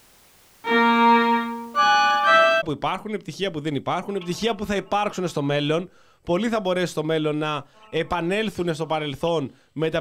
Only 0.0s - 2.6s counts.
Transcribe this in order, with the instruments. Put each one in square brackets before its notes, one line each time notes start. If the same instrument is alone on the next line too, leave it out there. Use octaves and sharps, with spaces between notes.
[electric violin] A#3 A#4
[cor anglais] D5 [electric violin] G#5 F#6
[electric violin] E5 G6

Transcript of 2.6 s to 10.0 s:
που υπάρχουν, πτυχία που δεν υπάρχουν, πτυχία που θα υπάρξουν στο μέλλον. Πολλοί θα μπορέσουν στο μέλλον να επανέλθουν στο παρελθόν με τα